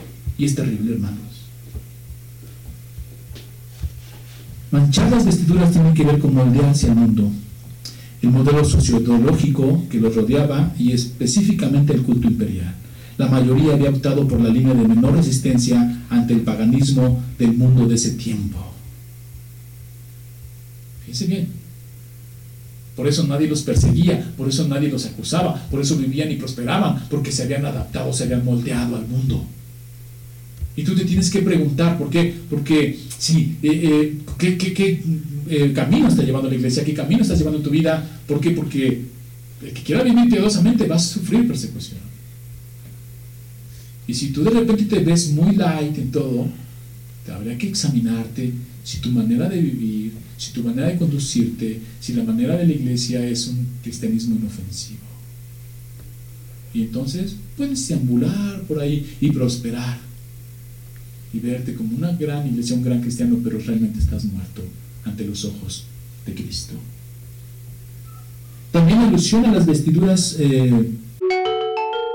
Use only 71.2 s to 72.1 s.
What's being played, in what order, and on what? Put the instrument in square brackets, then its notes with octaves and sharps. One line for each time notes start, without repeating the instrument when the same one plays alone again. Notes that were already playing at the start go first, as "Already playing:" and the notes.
Already playing: [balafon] F#4
[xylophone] F#5
A4
A4
A5
A#4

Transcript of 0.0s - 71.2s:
Y es terrible, hermanos. Manchar las vestiduras tiene que ver con moldearse al mundo, el modelo socioteológico que los rodeaba y específicamente el culto imperial. La mayoría había optado por la línea de menor resistencia ante el paganismo del mundo de ese tiempo. Fíjense bien, por eso nadie los perseguía, por eso nadie los acusaba, por eso vivían y prosperaban, porque se habían adaptado, se habían moldeado al mundo. Y tú te tienes que preguntar, ¿por qué? Porque, si, eh, eh, ¿qué, eh, camino está llevando la iglesia? ¿Qué camino estás llevando en tu vida? ¿Por qué? Porque el que quiera vivir piadosamente va a sufrir persecución. Y si tú de repente te ves muy light en todo, te habría que examinarte si tu manera de vivir, si tu manera de conducirte, si la manera de la iglesia es un cristianismo inofensivo. Y entonces puedes deambular por ahí y prosperar y verte como una gran iglesia, un gran cristiano, pero realmente estás muerto ante los ojos de Cristo. También alusiona a las vestiduras, eh,